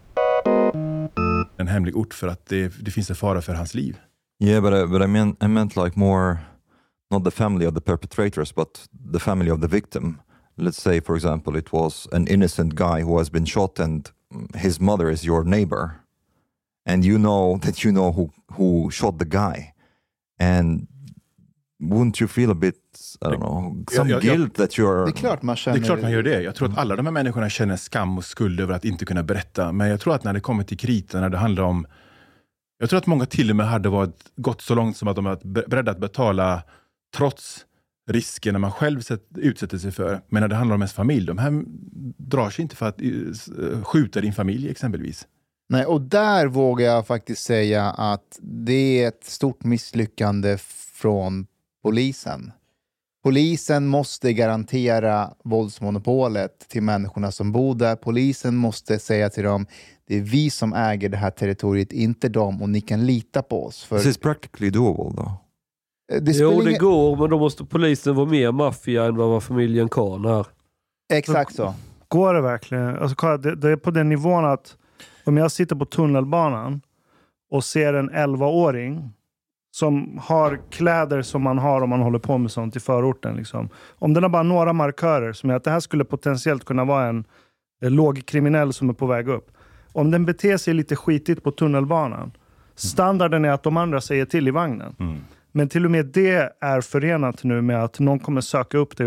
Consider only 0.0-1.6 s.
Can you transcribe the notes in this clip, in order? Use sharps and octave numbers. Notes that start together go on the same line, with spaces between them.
B4 C#5 D#5 F#5
G#3 B3 F#4 A#4 C5 D#5
D#3
F2 A3 D#6 E6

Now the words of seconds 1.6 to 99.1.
en hemlig ort för att det, det finns en fara för hans liv. Yeah, but I, but I meant I meant like more, not the family of the perpetrators, but the family of the victim. Let's say, for example, it was an innocent guy who has been shot, and his mother is your neighbor, and you know that you know who who shot the guy, and wouldn't you feel a bit, I don't know, some yeah, yeah. guilt that you're? Det är klart man Det känner... är klart man gör det. Jag tror att alla de här människorna känner skam och skuld över att inte kunna berätta. Men jag tror att när det kommer till kritan, när det handlar om... Jag tror att många till och med hade varit, gått så långt som att de var be- beredda att betala trots riskerna man själv sett, utsätter sig för. Men när det handlar om ens familj, de här drar sig inte för att eh, eh, skjuta din familj exempelvis. Nej, och där vågar jag faktiskt säga att det är ett stort misslyckande från polisen. Polisen måste garantera våldsmonopolet till människorna som bor där. Polisen måste säga till dem, det är vi som äger det här territoriet, inte dem, och ni kan lita på oss. För This is practically doable, though. det spelar Jo, det ingen- går, men då måste polisen vara mer maffia än vad var familjen Kahn här. Exakt så. Går det verkligen? Alltså, det, det är på den nivån att om jag sitter på tunnelbanan och ser en 11-åring som har kläder som man har om man håller på med sånt i förorten. Liksom. Om den har bara några markörer som är att det här skulle potentiellt kunna vara en lågkriminell som är på väg upp. Om den beter sig lite skitigt på tunnelbanan. Standarden är att de andra säger till i vagnen. Men till och med det är förenat nu med att någon kommer söka upp dig